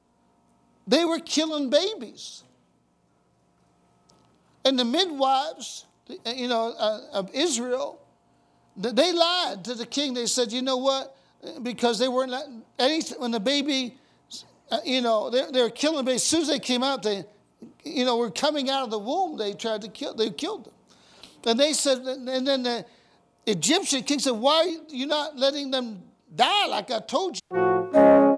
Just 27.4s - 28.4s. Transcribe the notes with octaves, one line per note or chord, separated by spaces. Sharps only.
A2 F3 F#4
F3 G#3 C#4 D#5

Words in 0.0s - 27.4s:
they were killing babies. And the midwives, you know, uh, of Israel, they lied to the king. They said, you know what? Because they weren't, when the baby, uh, you know, they, they were killing baby. As soon as they came out, they, you know, were coming out of the womb, they tried to kill, they killed them. And they said, and then the Egyptian king said, why are you not letting them die like I told